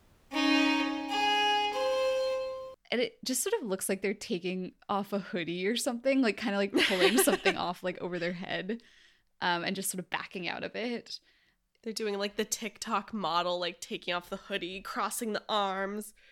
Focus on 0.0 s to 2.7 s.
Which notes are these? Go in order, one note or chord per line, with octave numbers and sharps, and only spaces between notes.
C#4 D#4
G#4
C5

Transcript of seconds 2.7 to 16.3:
And it just sort of looks like they're taking off a hoodie or something, like kind of like pulling something off like over their head um, and just sort of backing out of it. They're doing like the TikTok model, like taking off the hoodie, crossing the arms,